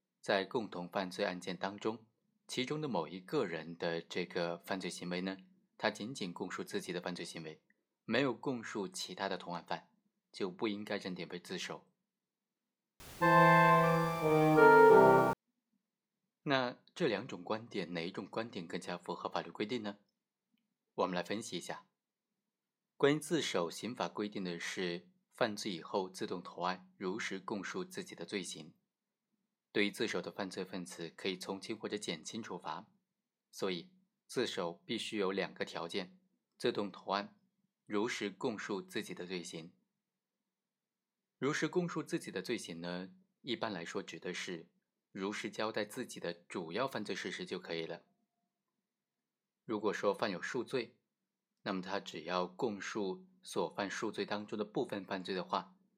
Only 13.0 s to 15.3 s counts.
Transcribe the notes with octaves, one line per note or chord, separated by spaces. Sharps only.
E3 C5 A5
D6
D#3
C4 A4 A#4
C3 E3 G3 G4